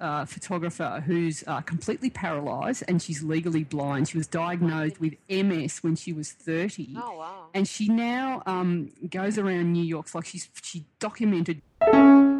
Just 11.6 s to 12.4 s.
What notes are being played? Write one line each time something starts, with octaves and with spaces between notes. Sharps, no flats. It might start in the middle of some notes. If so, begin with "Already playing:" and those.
E5
A4
C#4